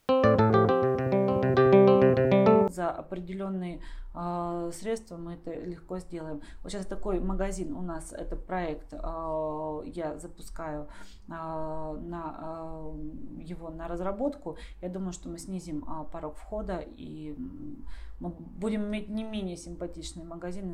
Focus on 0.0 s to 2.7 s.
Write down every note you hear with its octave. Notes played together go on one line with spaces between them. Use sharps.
C4
A2 D5
A2 A4
F3 G4
C4 G4
C3
C3
G3
C4
C3
C3 G4
G3
C4
C3
C3
G3
A3 A4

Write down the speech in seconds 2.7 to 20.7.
за определенные э, средства, мы это легко сделаем. Вот сейчас такой магазин у нас, это проект, э, я запускаю э, на, э, его на разработку. Я думаю, что мы снизим э, порог входа и мы будем иметь не менее симпатичные магазины